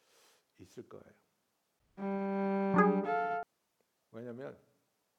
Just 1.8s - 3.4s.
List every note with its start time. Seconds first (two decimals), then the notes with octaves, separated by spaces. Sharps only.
1.99 G3
2.74 F#3 D4 G#4
3.05 A4 F5